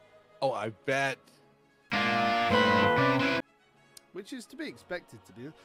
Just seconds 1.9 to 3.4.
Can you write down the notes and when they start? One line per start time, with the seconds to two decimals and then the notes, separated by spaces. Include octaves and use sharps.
1.93 G#2 A#3 D4 F4
2.50 G2 A#2 A3 B4 C5 B5
2.82 D#2 F4 A4
2.98 C3 C#4 D5
3.20 C4 E4 B4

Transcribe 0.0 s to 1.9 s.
Oh, I bet.